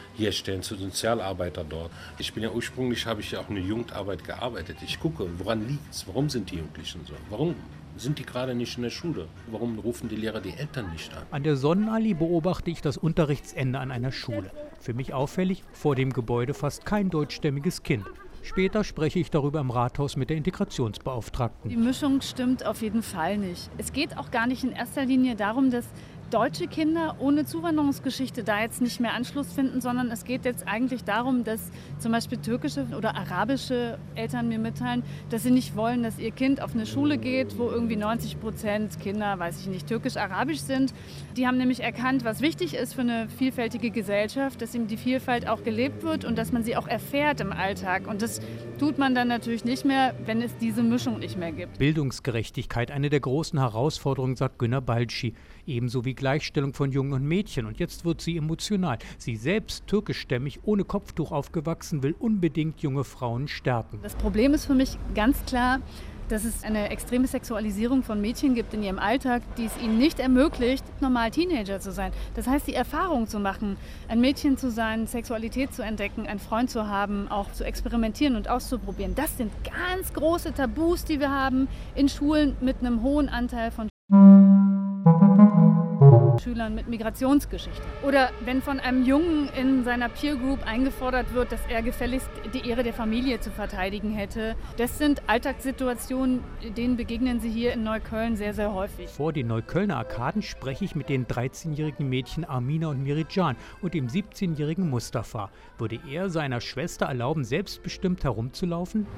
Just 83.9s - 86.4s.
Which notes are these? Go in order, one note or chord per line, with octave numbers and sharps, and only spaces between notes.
G3
E3
G3
G#3
E3
C#3
A#2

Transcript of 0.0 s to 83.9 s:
herstellen zu Sozialarbeiter dort. Ich bin ja ursprünglich, habe ich ja auch in der Jugendarbeit gearbeitet. Ich gucke, woran liegt es? Warum sind die Jugendlichen so? Warum sind die gerade nicht in der Schule? Warum rufen die Lehrer die Eltern nicht an? An der Sonnenallee beobachte ich das Unterrichtsende an einer Schule. Für mich auffällig, vor dem Gebäude fast kein deutschstämmiges Kind. Später spreche ich darüber im Rathaus mit der Integrationsbeauftragten. Die Mischung stimmt auf jeden Fall nicht. Es geht auch gar nicht in erster Linie darum, dass deutsche Kinder ohne Zuwanderungsgeschichte da jetzt nicht mehr Anschluss finden, sondern es geht jetzt eigentlich darum, dass zum Beispiel türkische oder arabische Eltern mir mitteilen, dass sie nicht wollen, dass ihr Kind auf eine Schule geht, wo irgendwie 90 Prozent Kinder, weiß ich nicht, türkisch-arabisch sind. Die haben nämlich erkannt, was wichtig ist für eine vielfältige Gesellschaft, dass eben die Vielfalt auch gelebt wird und dass man sie auch erfährt im Alltag. Und das tut man dann natürlich nicht mehr, wenn es diese Mischung nicht mehr gibt. Bildungsgerechtigkeit, eine der großen Herausforderungen, sagt Günter Balci ebenso wie Gleichstellung von Jungen und Mädchen. Und jetzt wird sie emotional. Sie selbst, türkischstämmig, ohne Kopftuch aufgewachsen, will unbedingt junge Frauen stärken. Das Problem ist für mich ganz klar, dass es eine extreme Sexualisierung von Mädchen gibt in ihrem Alltag, die es ihnen nicht ermöglicht, normal Teenager zu sein. Das heißt, die Erfahrung zu machen, ein Mädchen zu sein, Sexualität zu entdecken, einen Freund zu haben, auch zu experimentieren und auszuprobieren. Das sind ganz große Tabus, die wir haben in Schulen mit einem hohen Anteil von